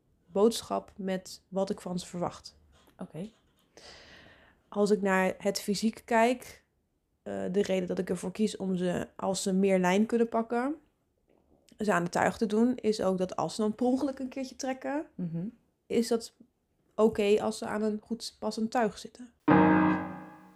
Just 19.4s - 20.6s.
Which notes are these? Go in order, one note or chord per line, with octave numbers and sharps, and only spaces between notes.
G#1 F#2 D#3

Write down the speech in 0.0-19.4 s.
boodschap met wat ik van ze verwacht. Oké. Als ik naar het fysiek kijk, eh, de reden dat ik ervoor kies om ze, als ze meer lijn kunnen pakken, ze aan de tuig te doen, is ook dat als ze dan per ongeluk een keertje trekken, Mhm. is dat oké als ze aan een goed passend tuig zitten.